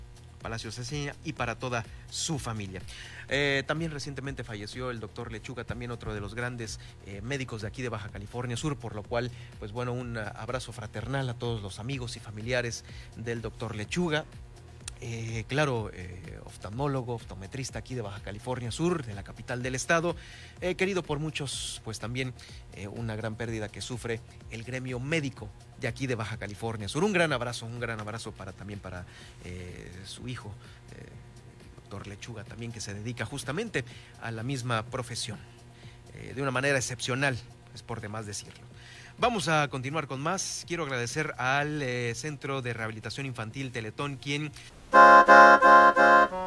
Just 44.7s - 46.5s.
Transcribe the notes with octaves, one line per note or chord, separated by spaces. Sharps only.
G#3 C#4 F4 C5
G#3 C#4 F4 C5
G#3 C#4 F4 C5
G#3 C#4 F4 C5
F#3